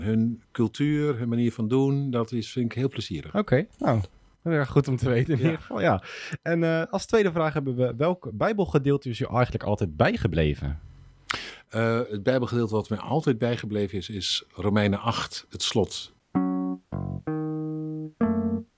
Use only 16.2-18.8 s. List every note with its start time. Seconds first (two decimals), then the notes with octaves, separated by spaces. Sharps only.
16.35 F#3 C#4
16.92 F#1
17.27 D#3
18.21 F#2 A3 A#3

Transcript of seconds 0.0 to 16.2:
Hun cultuur, hun manier van doen, dat is, vind ik heel plezierig. Oké, okay. nou. Goed om te weten in ja. ieder geval, ja. En uh, als tweede vraag hebben we, welk bijbelgedeelte is u eigenlijk altijd bijgebleven? Uh, het Bijbelgedeelte wat mij altijd bijgebleven is, is Romeinen 8, het slot.